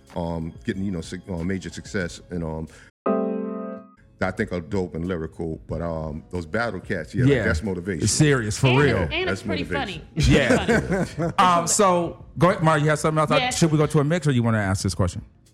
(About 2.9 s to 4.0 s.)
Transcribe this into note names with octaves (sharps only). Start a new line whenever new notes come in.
G3 A3 C4 E5 D#6